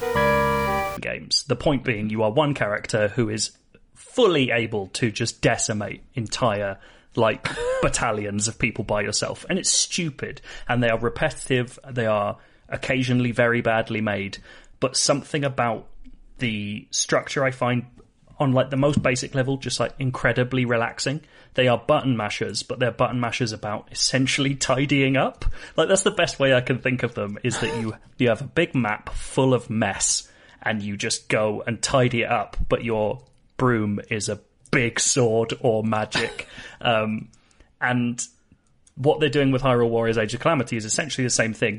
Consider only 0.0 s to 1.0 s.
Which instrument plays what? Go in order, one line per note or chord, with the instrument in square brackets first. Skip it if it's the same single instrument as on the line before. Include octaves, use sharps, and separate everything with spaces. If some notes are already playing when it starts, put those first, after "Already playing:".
[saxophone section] B3 B4 [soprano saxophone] A#4
[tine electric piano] C#2 B5 G#6 [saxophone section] D5
[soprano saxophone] G4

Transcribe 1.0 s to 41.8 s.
games. The point being, you are one character who is fully able to just decimate entire like battalions of people by yourself, and it's stupid. And they are repetitive. They are occasionally very badly made, but something about the structure I find on like the most basic level, just like incredibly relaxing. They are button mashers, but they're button mashers about essentially tidying up. Like that's the best way I can think of them is that you, you have a big map full of mess and you just go and tidy it up, but your broom is a big sword or magic. um, and what they're doing with Hyrule Warriors Age of Calamity is essentially the same thing.